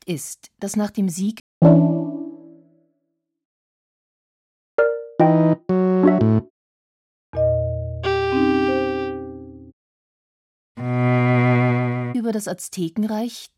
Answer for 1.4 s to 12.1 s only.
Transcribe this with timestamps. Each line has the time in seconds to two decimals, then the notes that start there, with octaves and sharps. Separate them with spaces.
1.62 E3 C#4 D4 E4
4.78 A#4 D5 F6
5.20 E3 D#4 F4 D#5 G5
5.69 F#3
6.03 D4 F#4 E5
6.21 A2
7.33 E2 A#2 D#5
8.04 G4
8.32 C4 C#4 D#4
8.68 C5
10.81 B2